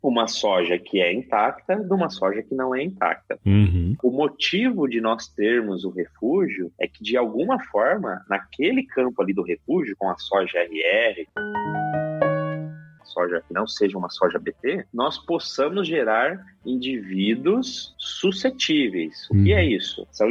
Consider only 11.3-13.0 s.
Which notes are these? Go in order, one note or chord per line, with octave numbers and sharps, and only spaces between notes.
G#3 F#6
A#5
D#3
F#5
D#3 D#5
D#3 C#5